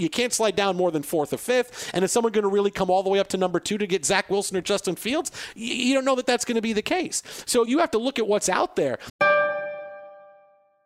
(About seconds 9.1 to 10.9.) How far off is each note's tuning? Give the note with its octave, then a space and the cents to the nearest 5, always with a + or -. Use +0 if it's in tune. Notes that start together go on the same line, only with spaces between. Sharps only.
D5 +10 G5 +20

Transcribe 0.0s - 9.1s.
You can't slide down more than fourth or fifth. And is someone going to really come all the way up to number two to get Zach Wilson or Justin Fields? You, you don't know that that's going to be the case. So you have to look at what's out there.